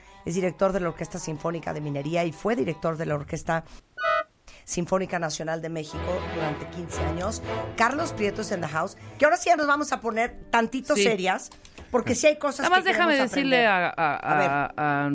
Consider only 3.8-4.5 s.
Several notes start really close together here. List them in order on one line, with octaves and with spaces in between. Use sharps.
F#6 D#6 E5 D#5